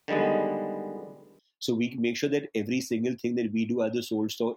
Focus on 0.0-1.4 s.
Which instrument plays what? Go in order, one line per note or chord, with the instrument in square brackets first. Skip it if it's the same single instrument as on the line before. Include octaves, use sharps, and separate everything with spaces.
[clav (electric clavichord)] D3 D#3 G3 G#3 B3